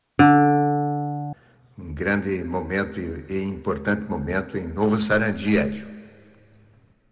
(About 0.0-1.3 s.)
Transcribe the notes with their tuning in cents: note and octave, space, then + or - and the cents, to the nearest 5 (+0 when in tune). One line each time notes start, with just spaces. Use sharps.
D3 -10